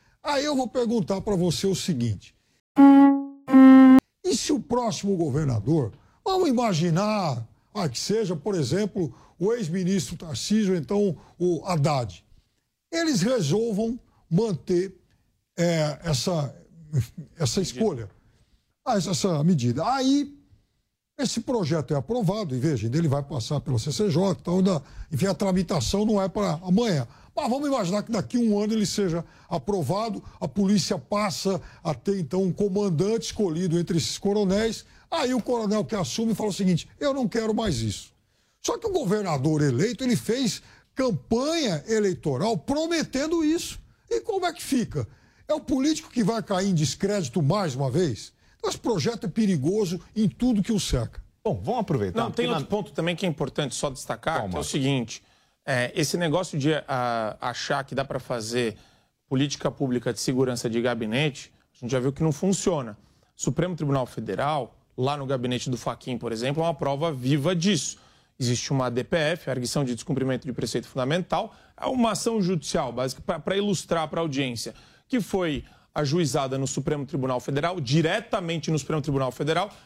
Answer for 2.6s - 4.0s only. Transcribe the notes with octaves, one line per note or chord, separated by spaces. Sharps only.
C#4
C4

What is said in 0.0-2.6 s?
Aí eu vou perguntar para você o seguinte: